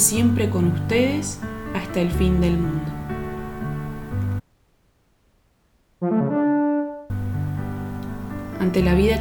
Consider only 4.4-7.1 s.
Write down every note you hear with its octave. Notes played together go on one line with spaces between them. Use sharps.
F3
A3
C#3
D4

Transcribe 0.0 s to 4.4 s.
siempre con ustedes hasta el fin del mundo.